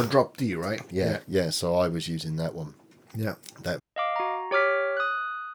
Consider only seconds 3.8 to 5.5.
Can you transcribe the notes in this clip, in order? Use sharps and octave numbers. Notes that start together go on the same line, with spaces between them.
D#5 F5 D6
F#4 A#5
G4 C#5 D6 F6 B6
D#6 F#6